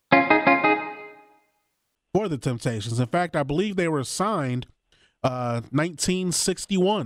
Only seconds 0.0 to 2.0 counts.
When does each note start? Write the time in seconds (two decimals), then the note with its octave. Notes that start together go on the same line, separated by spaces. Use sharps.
0.12 C#4 F4
0.30 D#4 G#4
0.47 C#4 F4
0.64 D#4 G#4